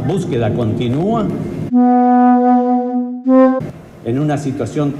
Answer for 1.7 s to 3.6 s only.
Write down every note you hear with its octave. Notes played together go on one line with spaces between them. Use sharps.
B3
C4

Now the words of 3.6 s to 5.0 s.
en una situación